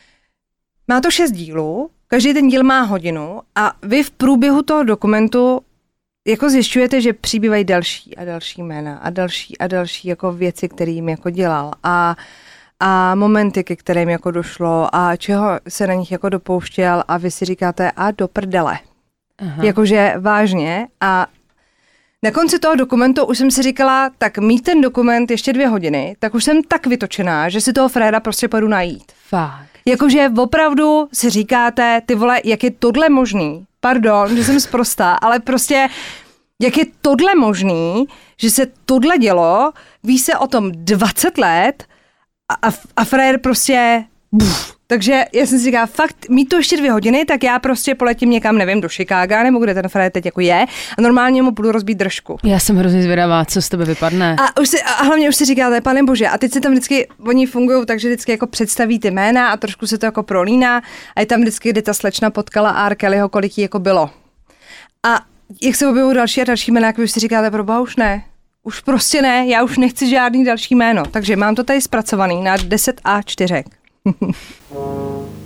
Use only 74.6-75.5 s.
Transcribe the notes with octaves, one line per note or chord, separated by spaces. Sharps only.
D#2 G#2 C#3